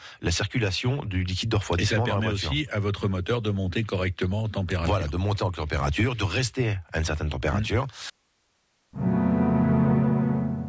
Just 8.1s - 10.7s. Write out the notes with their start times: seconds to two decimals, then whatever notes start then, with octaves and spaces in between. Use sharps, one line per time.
8.97 F2 A#2 C#3 F#3 A3 B3